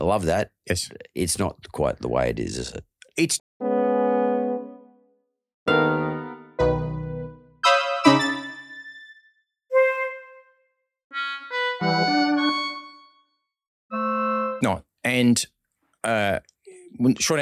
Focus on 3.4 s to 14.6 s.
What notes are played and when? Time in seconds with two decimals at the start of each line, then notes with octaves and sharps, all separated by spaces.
3.62 G#3 B3 C#4
5.68 D#2 D#3 B3 A4 A#4 F5
6.59 B1 D#3 B4
7.63 C#5 F5 B5 D#6 E6 G6
8.04 C#3 C#4 D#4 B5 D6 E6
8.19 A6
9.72 C5
11.13 C#4
11.51 B4
11.81 E3 G3 F#5
12.08 D4
12.37 C#6
13.92 A3 C5 E6